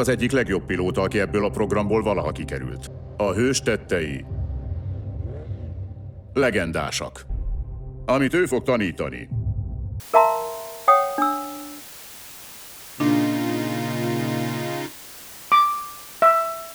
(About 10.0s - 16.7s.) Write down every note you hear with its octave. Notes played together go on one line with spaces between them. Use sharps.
A#4 E5 F5 A5 A#5 C6
C#5 F#5 G5 D#6
D4 E6
A#2 C#3 D4 D#4 F4
D6
E5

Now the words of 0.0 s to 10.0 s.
az egyik legjobb pilóta, aki ebből a programból valaha kikerült. A hős tettei legendásak. Amit ő fog tanítani,